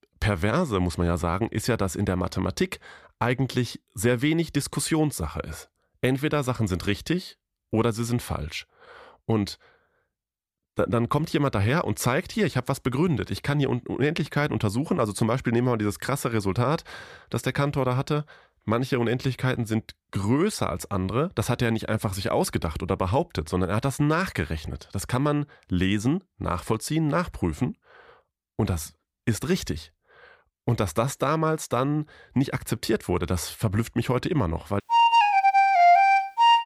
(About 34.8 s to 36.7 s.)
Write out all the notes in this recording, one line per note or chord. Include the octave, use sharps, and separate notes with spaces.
A#5
A#5
G#5
G5
G5
G5
F5
G5
A#5